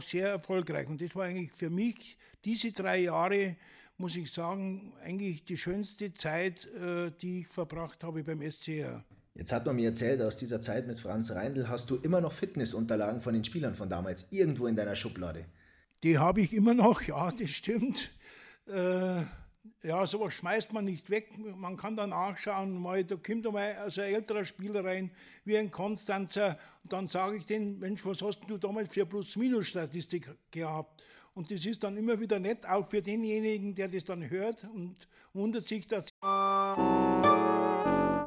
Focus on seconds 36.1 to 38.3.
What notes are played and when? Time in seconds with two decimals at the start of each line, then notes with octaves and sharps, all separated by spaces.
36.24 G3 D6
36.77 C2 F#3 A5
37.23 A2 G#4 D5
37.84 F#1 D4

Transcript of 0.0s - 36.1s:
sehr erfolgreich. Und das war eigentlich für mich, diese drei Jahre, muss ich sagen, eigentlich die schönste Zeit, äh, die ich verbracht habe beim SCR. Jetzt hat man mir erzählt, aus dieser Zeit mit Franz Reindl hast du immer noch Fitnessunterlagen von den Spielern von damals irgendwo in deiner Schublade. Die habe ich immer noch, ja, das stimmt. Äh, ja, sowas schmeißt man nicht weg. Man kann dann nachschauen, mal, da kommt einmal also ein älterer Spieler rein, wie ein Konstanzer, und dann sage ich den, Mensch, was hast du damals für Plus-Minus-Statistik gehabt? Und das ist dann immer wieder nett, auch für denjenigen, der das dann hört und wundert sich, dass